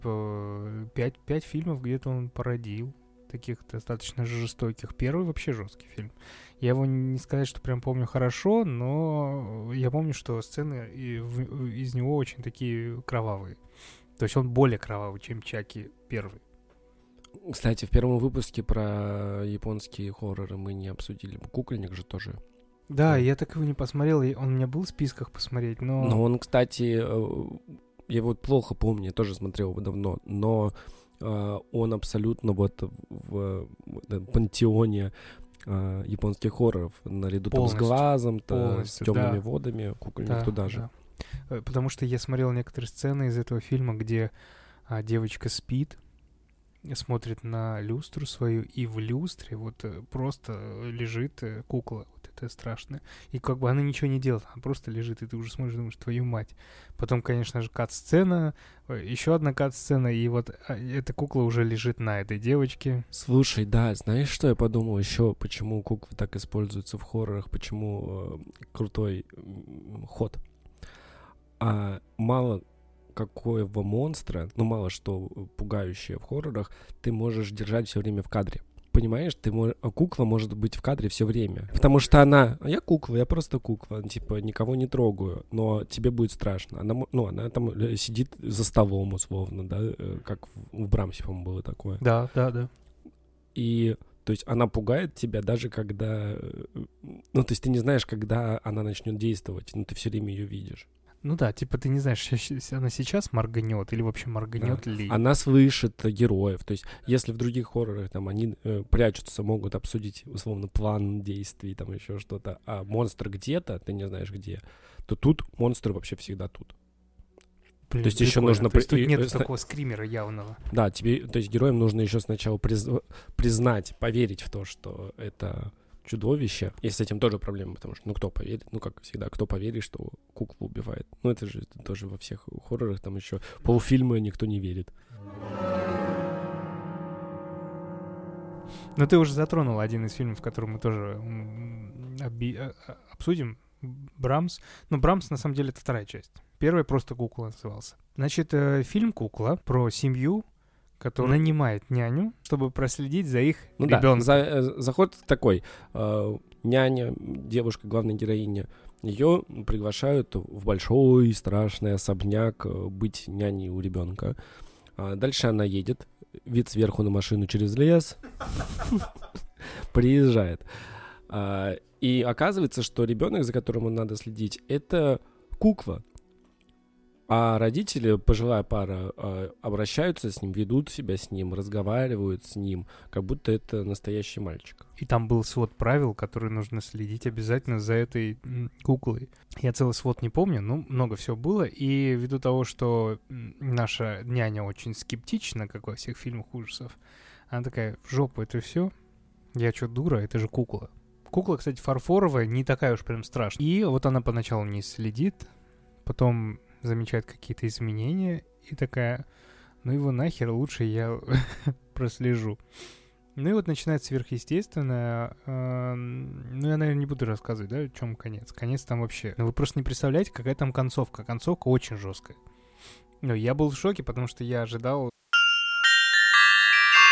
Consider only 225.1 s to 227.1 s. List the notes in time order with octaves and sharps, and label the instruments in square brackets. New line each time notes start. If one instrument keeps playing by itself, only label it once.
[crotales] F6 F7
F6 G6 A#6 F7 G7
A6
D6 G#6 B6
D7
C#6 D6 G6 C7 E7 F7